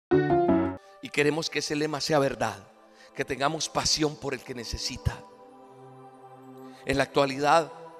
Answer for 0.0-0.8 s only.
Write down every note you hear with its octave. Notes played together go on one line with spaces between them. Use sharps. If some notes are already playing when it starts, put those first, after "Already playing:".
D3 F#4
F3 F4
F#2 E4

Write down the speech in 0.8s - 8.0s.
Y queremos que ese lema sea verdad, que tengamos pasión por el que necesita. En la actualidad,